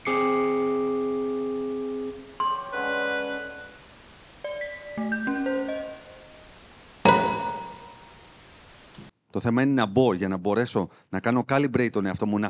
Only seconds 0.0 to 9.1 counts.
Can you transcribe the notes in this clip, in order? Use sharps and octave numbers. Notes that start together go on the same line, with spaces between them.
C4 G#4 D6 C7 C#7
G4 C#5 C6
D3 G#3 C#4 B4
D5
B6
A3
G6
C#4
C5
D#5
A1 B4 A#5